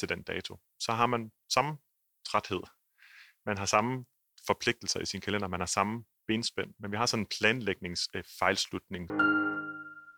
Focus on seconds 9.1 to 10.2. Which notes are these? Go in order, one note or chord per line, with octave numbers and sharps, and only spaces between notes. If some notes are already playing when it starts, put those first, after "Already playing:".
Already playing: G#2 D#3
F6